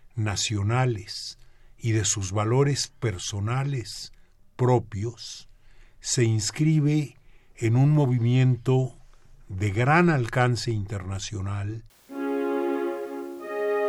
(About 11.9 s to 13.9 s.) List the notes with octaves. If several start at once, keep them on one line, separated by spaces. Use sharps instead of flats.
C#4 F4 G#4
C#4 G#4 D#5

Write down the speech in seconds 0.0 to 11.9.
nacionales y de sus valores personales propios, se inscribe en un movimiento de gran alcance internacional